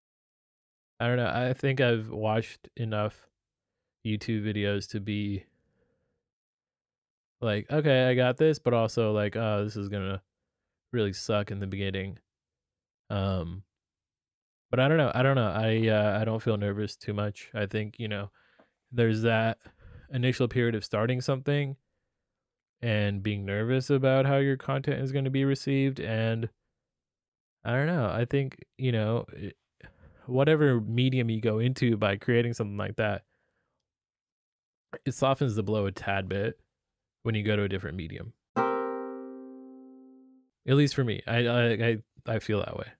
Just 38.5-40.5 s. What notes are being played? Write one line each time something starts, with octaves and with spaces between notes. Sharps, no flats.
C4 G4 A#4